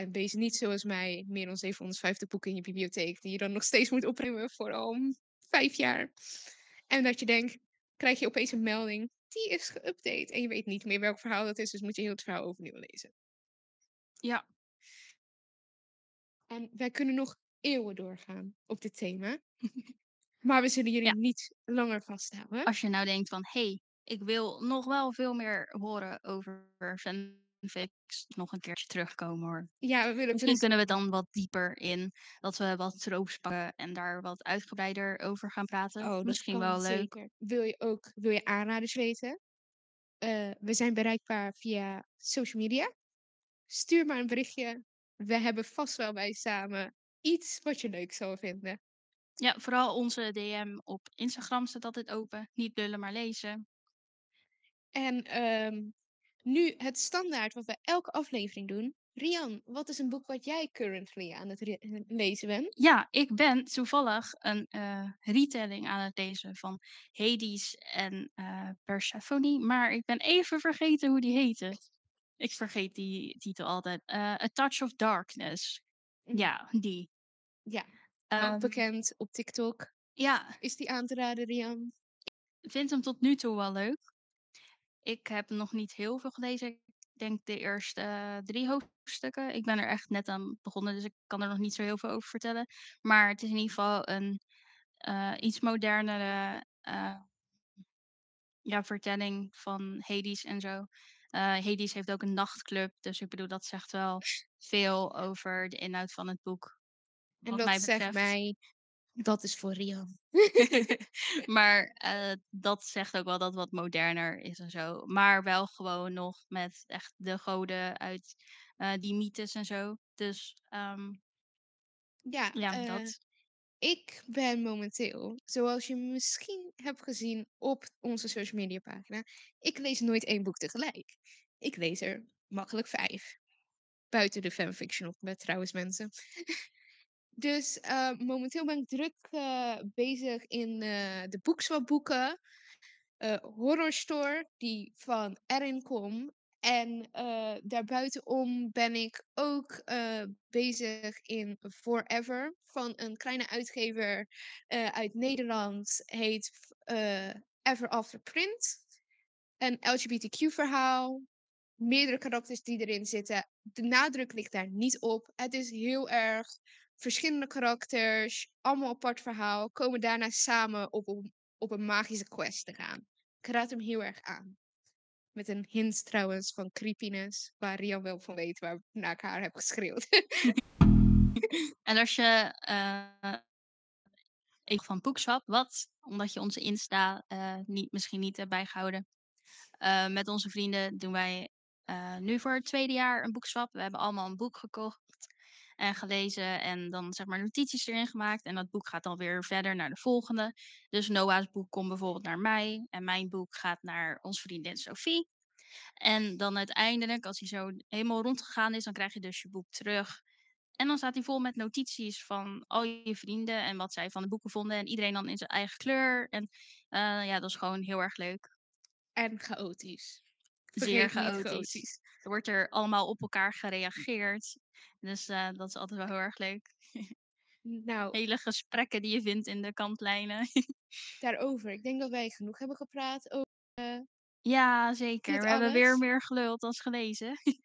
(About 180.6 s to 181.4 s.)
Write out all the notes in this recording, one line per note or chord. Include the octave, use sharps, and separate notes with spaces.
E1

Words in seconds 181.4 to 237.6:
en als je eh even van Boekshop, wat, omdat je onze Insta eh, niet, misschien niet hebt bijgehouden. Eh, met onze vrienden doen wij nu voor het tweede jaar een boekswap. We hebben allemaal een boek gekocht en gelezen en dan zeg maar notities erin gemaakt. En dat boek gaat dan weer verder naar de volgende. Dus Noah's boek komt bijvoorbeeld naar mij en mijn boek gaat naar onze vriendin Sophie. En dan uiteindelijk, als hij zo helemaal rondgegaan is, dan krijg je dus je boek terug. En dan staat hij vol met notities van al je vrienden en wat zij van de boeken vonden. En iedereen dan in zijn eigen kleur. En uh, ja, dat is gewoon heel erg leuk. En chaotisch. Zeer chaotisch. Er wordt er allemaal op elkaar gereageerd. Dus uh, dat is altijd wel heel erg leuk. Nou, Hele gesprekken die je vindt in de kantlijnen. daarover. Ik denk dat wij genoeg hebben gepraat over. Uh, ja, zeker. We alles. hebben weer meer geluld als gelezen.